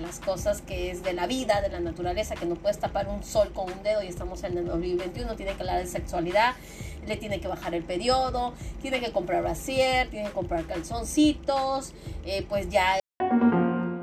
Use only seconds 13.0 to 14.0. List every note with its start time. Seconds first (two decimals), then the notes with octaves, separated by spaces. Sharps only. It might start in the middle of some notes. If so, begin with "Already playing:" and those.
13.20 F#4
13.31 A#3
13.41 A#3
13.52 F3